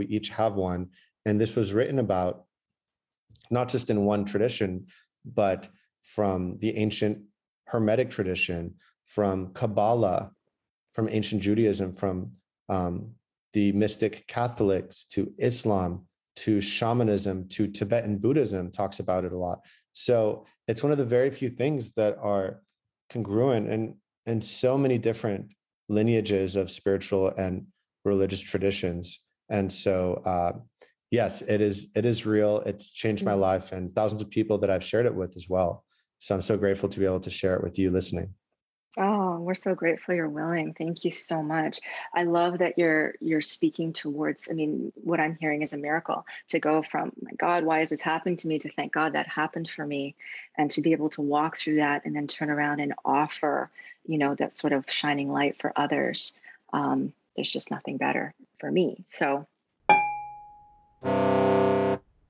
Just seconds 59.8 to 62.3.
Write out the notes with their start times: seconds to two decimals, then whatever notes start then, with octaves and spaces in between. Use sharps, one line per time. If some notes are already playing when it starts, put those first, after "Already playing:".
59.89 G#5
61.04 G2 C3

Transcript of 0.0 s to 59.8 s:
We each have one. And this was written about not just in one tradition, but from the ancient Hermetic tradition, from Kabbalah, from ancient Judaism, from um, the mystic Catholics to Islam to shamanism to Tibetan Buddhism talks about it a lot. So it's one of the very few things that are congruent and in so many different lineages of spiritual and religious traditions. And so, uh, yes, it is. It is real. It's changed my mm-hmm. life and thousands of people that I've shared it with as well. So I'm so grateful to be able to share it with you listening. Oh, we're so grateful you're willing. Thank you so much. I love that you're you're speaking towards. I mean, what I'm hearing is a miracle to go from my God, why is this happening to me? To thank God that happened for me, and to be able to walk through that and then turn around and offer, you know, that sort of shining light for others. Um, there's just nothing better for me. So